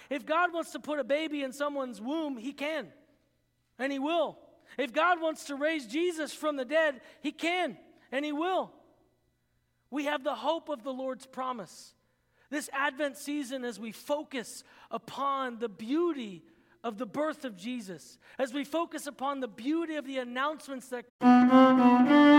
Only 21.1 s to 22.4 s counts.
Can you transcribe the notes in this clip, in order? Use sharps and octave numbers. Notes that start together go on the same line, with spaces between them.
B3
C4
B3
D4